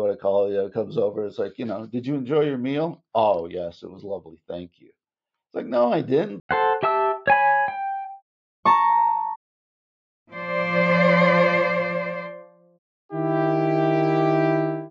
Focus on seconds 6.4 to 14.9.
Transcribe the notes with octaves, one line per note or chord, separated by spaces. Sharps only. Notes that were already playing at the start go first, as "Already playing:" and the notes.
A4 C5 F#5
G4 E5 A5 E6
C#5 G#5 B5
G5
A5 A#5 C#6
F3 C5 D5
D#3 E4 G4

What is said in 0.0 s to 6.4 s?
want to call it, you know, comes over. It's like, you know, did you enjoy your meal? Oh yes, it was lovely, thank you. It's like, no, I didn't.